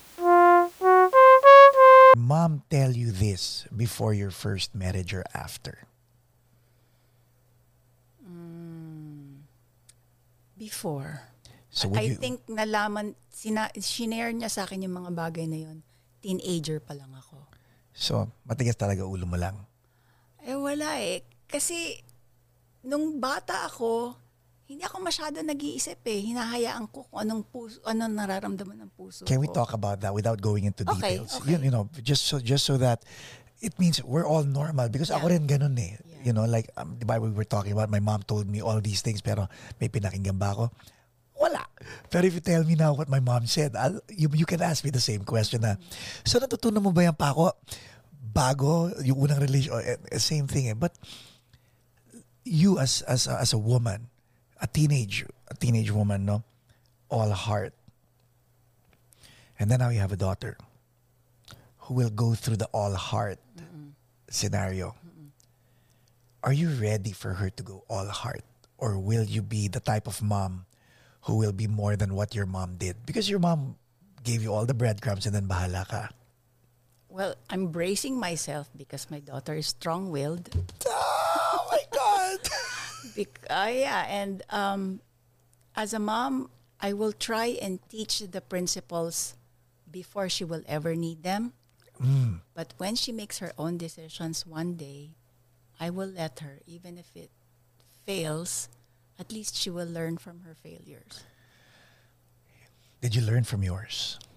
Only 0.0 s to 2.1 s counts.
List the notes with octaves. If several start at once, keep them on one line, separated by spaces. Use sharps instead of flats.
F4
F#4
C5
C#5
C5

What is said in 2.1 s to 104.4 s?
mom tell you this before your first marriage or after? Before. So I you, think nalaman, sina, shinare niya sa akin yung mga bagay na yun. Teenager pa lang ako. so matigas talaga ulo mo lang. Eh wala eh. Kasi nung bata ako, hindi ako masyado nag-iisip eh. Hinahayaan ko kung anong puso, anong nararamdaman ng puso Can we ko. talk about that without going into Okay, details? okay. You, you know, just so just so that it means we're all normal because ako Yeah. rin ganun eh. Yeah. You know, like um, 'di ba we were talking about my mom told me all these things pero may pinakinggan ba ako? Wala. Pero if you tell me now what my mom said, I'll, you, you can ask me the same question na, so natutunan mo ba yan pa ako bago yung unang relation, eh, eh, same thing eh. But you as as as a woman, a teenage a teenage woman, no, all heart. And then now you have a daughter who will go through the all heart scenario. Are you ready for her to go all heart? Or will you be the type of mom who will be more than what your mom did? Because your mom gave you all the breadcrumbs and then bahala ka. Well, I'm bracing myself because my daughter is strong-willed. Oh my God! Bec- uh, yeah, and um, as a mom, I will try and teach the principles before she will ever need them. But when she makes her own decisions one day, I will let her, even if it fails, at least she will learn from her failures. Did you learn from yours?